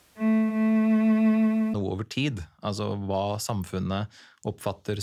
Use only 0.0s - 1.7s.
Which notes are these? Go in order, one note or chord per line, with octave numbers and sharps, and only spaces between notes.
A3
A3